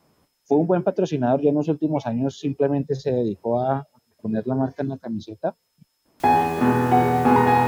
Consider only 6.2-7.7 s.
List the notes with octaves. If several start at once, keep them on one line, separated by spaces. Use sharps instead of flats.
E2 G#5
B2 G#3
E2 F#5
B2 G#3 G#5
A#5
G#5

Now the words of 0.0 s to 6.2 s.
Fue un buen patrocinador, ya en los últimos años simplemente se dedicó a poner la marca en la camiseta.